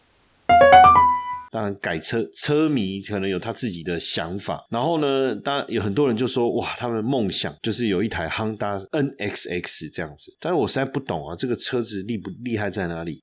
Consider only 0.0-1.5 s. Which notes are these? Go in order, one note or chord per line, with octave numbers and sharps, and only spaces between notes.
F5
C#5
F#5
D6
B5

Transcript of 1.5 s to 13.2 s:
当然改车车迷可能有他自己的想法。然后呢，当然有很多人就说哇，他们的梦想就是有一台 Honda N X X 这样子。但是我实在不懂啊，这个车子厉不厉害在哪里？